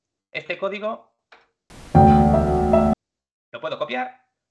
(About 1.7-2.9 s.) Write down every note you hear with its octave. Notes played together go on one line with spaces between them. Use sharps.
E1 D2 D3 G5
E5
E5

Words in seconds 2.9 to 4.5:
lo puedo copiar